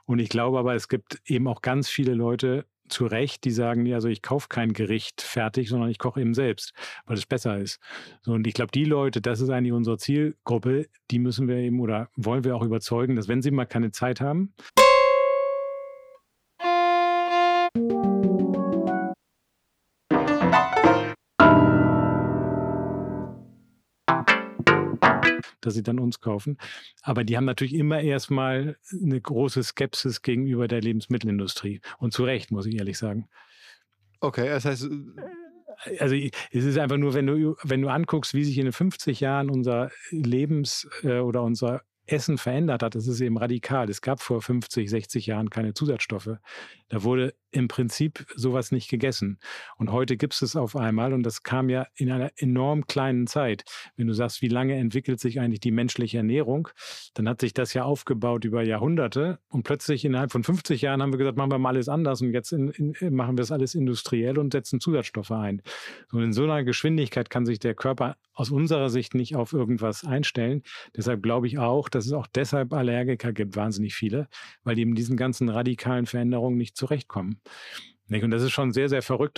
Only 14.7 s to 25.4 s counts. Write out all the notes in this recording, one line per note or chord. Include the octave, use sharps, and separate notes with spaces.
C5 C#5
F4
F4
A#3
G4
G3
F#3
C#4
C#5
E4
F#5
C#2 C3 D#3
D4
C2 F2 B3
E5 F#5 A5 B5 C6 D#6
A4 F#5
A2 D#3 F4 A#4 C5
E1 G2 D#4 E5 B5 F6
C3 E3
G3 A3 C#4 A4 C5 D5
G1 D3 F3 G#3 F#4 A#4
F#2 A2 C#3 G3 A#3 B3
B3 E4 B4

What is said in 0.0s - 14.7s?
Und ich glaube aber, es gibt eben auch ganz viele Leute, zu Recht, die sagen, ja, also ich kaufe kein Gericht fertig, sondern ich koche eben selbst, weil es besser ist. So, und ich glaube, die Leute, das ist eigentlich unsere Zielgruppe, die müssen wir eben oder wollen wir auch überzeugen, dass wenn sie mal keine Zeit haben,